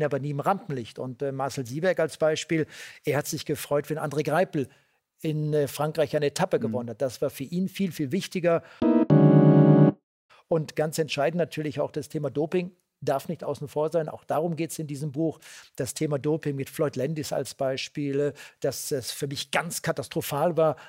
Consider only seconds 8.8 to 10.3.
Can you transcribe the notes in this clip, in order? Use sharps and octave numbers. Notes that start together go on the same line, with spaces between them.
A#3 B3 D#4 E4
D3 D#3 F#3 G#3 C#4